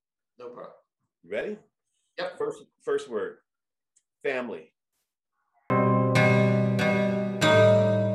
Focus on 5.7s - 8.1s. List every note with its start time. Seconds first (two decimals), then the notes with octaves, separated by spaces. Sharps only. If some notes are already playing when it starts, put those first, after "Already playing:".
Already playing: B2 G3 C4
6.15 B2 G3
6.79 B2 G3
7.41 A2 G3 D#4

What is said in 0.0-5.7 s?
No problem. You ready? Yep. First first word. Family.